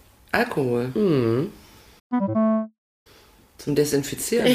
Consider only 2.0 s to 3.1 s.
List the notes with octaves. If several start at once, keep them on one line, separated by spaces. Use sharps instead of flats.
B3
G3
A2
A3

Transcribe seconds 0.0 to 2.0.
Alkohol. Mhm.